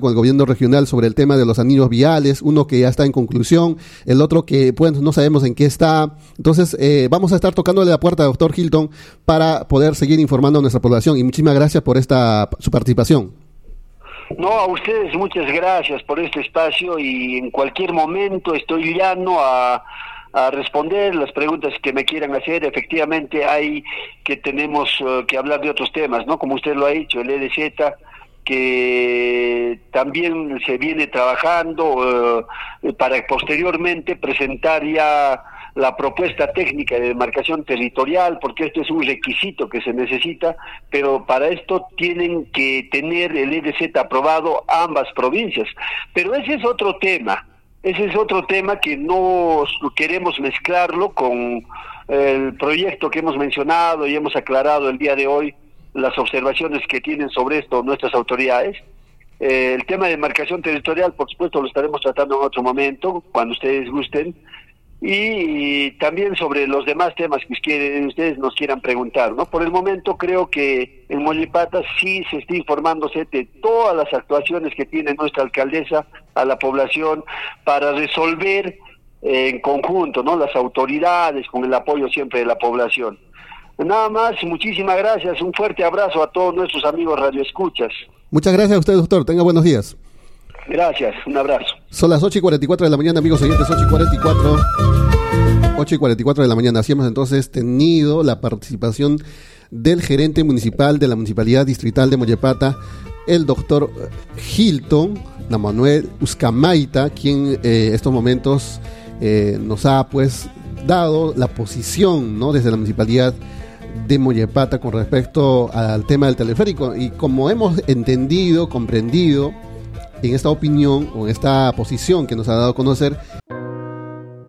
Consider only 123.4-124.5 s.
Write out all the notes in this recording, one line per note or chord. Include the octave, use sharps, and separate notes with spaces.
B2 D#4 C5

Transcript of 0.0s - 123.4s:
con el gobierno regional sobre el tema de los anillos viales, uno que ya está en conclusión, el otro que pues no sabemos en qué está. Entonces, eh, vamos a estar tocándole la puerta doctor Hilton para poder seguir informando a nuestra población y muchísimas gracias por esta su participación. No, a ustedes muchas gracias por este espacio y en cualquier momento estoy llano a a responder las preguntas que me quieran hacer. Efectivamente hay que tenemos eh, que hablar de otros temas, ¿no? Como usted lo ha dicho, el EDZ que también se viene trabajando eh, para posteriormente presentar ya la propuesta técnica de demarcación territorial, porque esto es un requisito que se necesita, pero para esto tienen que tener el EDZ aprobado ambas provincias. Pero ese es otro tema. Ese es otro tema que no queremos mezclarlo con el proyecto que hemos mencionado y hemos aclarado el día de hoy las observaciones que tienen sobre esto nuestras autoridades. Eh, el tema de marcación territorial, por supuesto, lo estaremos tratando en otro momento, cuando ustedes gusten. Y, también sobre los demás temas que ustedes nos quieran preguntar. ¿no? Por el momento creo que en Molipata sí se está informándose de todas las actuaciones que tiene nuestra alcaldesa a la población para resolver en conjunto, ¿no? Las autoridades con el apoyo siempre de la población. Nada más, muchísimas gracias, un fuerte abrazo a todos nuestros amigos radioescuchas. Muchas gracias a usted, doctor. Tenga buenos días. Gracias, un abrazo. Son las 8 y 44 de la mañana, amigos oyentes, 8 y 44. 8 y 44 de la mañana. Así hemos entonces tenido la participación del gerente municipal de la Municipalidad Distrital de Mollepata, el doctor Hilton, Manuel Uscamaita, quien eh, estos momentos eh, nos ha pues dado la posición ¿no? desde la Municipalidad de Mollepata con respecto al tema del teleférico. Y como hemos entendido, comprendido en esta opinión o en esta posición que nos ha dado a conocer,